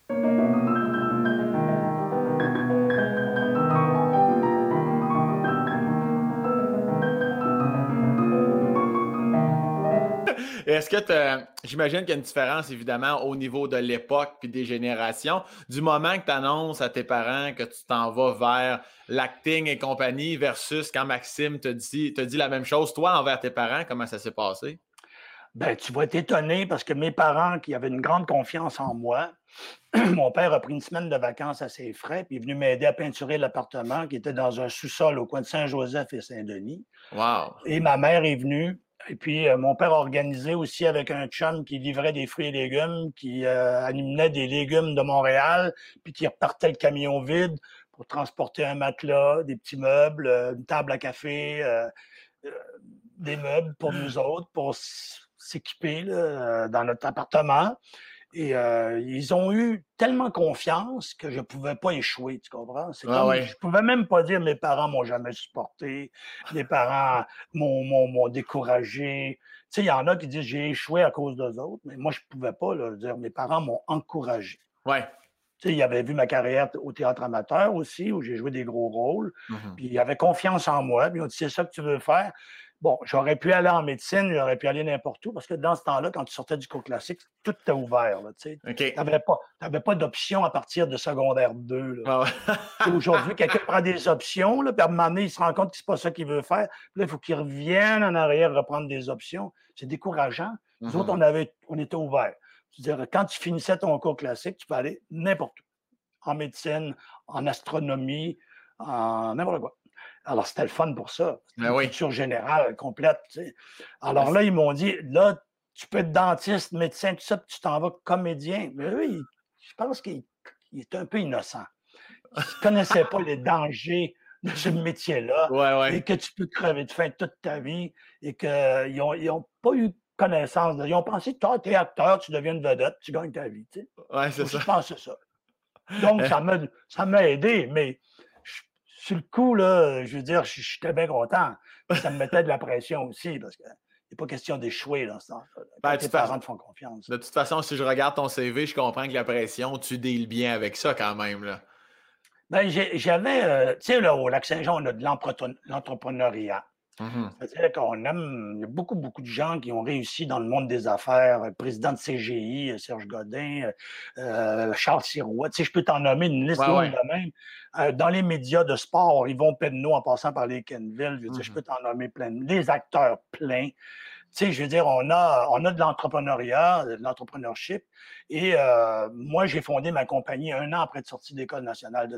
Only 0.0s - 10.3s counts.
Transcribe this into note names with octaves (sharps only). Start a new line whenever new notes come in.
A#3 C#5
A#3 D#5
B2 E5
A#3 D#6
A#2 E6
G6
G#3 E6
A#2 G6
E6
A#2
G#3 G6
G#3
D#3
G#3
D#3
G3
B3
D#3
B2 G#6
B2 G#6
B3
B3
G#6
G#3 G6
B3 G6
B3
G6
B3
D#3 E6
D#3 D#6
C#6
B3
B3 G#5
G3 G5
A#2
A#2 A#5
G3
D#3 B5
A#3
B5
A#3 D#6
D#3 C#6
G3 D#6
B2 E6 G6
G3
G#6
A#3
D#3
A#3
A#3
A#3
B3 E6
G#3
G#3
D#3
B3 G6
B3 G6
B3
B2 E6
C#3 D#6
C#3
A#3
C#3
A#2 D#6
B3
G3
A#2
A#3 C#6
A#2 C#6
A#2
A#3 D#6
D#3 E5
D#3
D#3
G3
D#5
G#3 E5
G#3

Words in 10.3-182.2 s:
Est-ce que j'imagine qu'il y a une différence, évidemment, au niveau de l'époque puis des générations. Du moment que tu annonces à tes parents que tu t'en vas vers l'acting et compagnie versus quand Maxime te dit, te dit la même chose, toi, envers tes parents, comment ça s'est passé? Ben, tu vas être étonné parce que mes parents, qui avaient une grande confiance en moi, mon père a pris une semaine de vacances à ses frais, puis est venu m'aider à peinturer l'appartement qui était dans un sous-sol au coin de Saint-Joseph et Saint-Denis. Wow. Et ma mère est venue. Et puis, euh, mon père a organisé aussi avec un chum qui livrait des fruits et légumes, qui euh, animait des légumes de Montréal, puis qui repartait le camion vide pour transporter un matelas, des petits meubles, euh, une table à café, euh, des meubles pour nous autres, pour s'équiper dans notre appartement. Et ils ont eu tellement confiance que je ne pouvais pas échouer, tu comprends? C'est ah comme, Je pouvais même pas dire mes parents m'ont jamais supporté, mes parents m'ont découragé. Tu sais, il y en a qui disent j'ai échoué à cause d'eux autres, mais moi, je ne pouvais pas leur dire mes parents m'ont encouragé. Ouais. Tu sais, il avait vu ma carrière au théâtre amateur aussi, où j'ai joué des gros rôles. Mm-hmm. Puis il avait confiance en moi. Puis il dit c'est ça que tu veux faire? Bon, j'aurais pu aller en médecine, j'aurais pu aller n'importe où, parce que dans ce temps-là, quand tu sortais du cours classique, tout était ouvert. Tu n'avais pas, pas d'option à partir de secondaire 2. Ah Aujourd'hui, quelqu'un prend des options, là, puis à un moment donné, il se rend compte que c'est pas ça qu'il veut faire. Puis là, il faut qu'il revienne en arrière reprendre des options. C'est décourageant. Nous mm-hmm. autres, on, avait, on était ouverts. C'est-à-dire, quand tu finissais ton cours classique, tu peux aller n'importe où. En médecine, en astronomie, en n'importe quoi. Alors, c'était le fun pour ça. Une ben culture générale complète. Alors là, ils m'ont dit, là, tu peux être dentiste, médecin, tout ça, puis tu t'en vas comédien. Mais oui, je pense qu'il est un peu innocent. Il ne connaissait pas les dangers de ce métier-là. Et que tu peux crever de faim toute ta vie et qu'ils n'ont pas eu connaissance. Ils ont pensé, toi, tu es acteur, tu deviens une vedette, tu gagnes ta vie. Tu c'est ça. Je pense que c'est ça. Donc, ça m'a aidé, mais sur le coup, là, je veux dire, j'étais bien content. Ça me mettait de la pression aussi, parce qu'il n'est pas question d'échouer dans ce temps ben, tes parents te font confiance. De toute façon, si je regarde ton CV, je comprends que la pression, tu deals bien avec ça quand même. Là. Ben, j'avais, euh, tu sais, là, au Lac-Saint-Jean, on a de l'entrepreneuriat. Mm-hmm. C'est-à-dire qu'on aime, il y a beaucoup, beaucoup de gens qui ont réussi dans le monde des affaires. Le président de CGI, Serge Godin, euh, Charles Sirois. Tu sais, je peux t'en nommer une liste de même. Euh, dans les médias de sport, Yvon Penneau en passant par les Kenville, je, je mm-hmm. peux t'en nommer plein. Les acteurs pleins tu sais, je veux dire, on a, on a de l'entrepreneuriat, de l'entrepreneurship. Et euh, moi, j'ai fondé ma compagnie un an après de sortie d'École nationale de